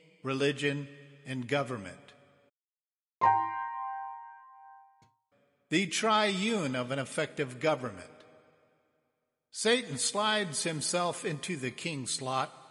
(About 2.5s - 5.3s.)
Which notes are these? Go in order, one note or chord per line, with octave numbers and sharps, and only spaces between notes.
G5 A#5 C6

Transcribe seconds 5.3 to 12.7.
The triune of an effective government. Satan slides himself into the king slot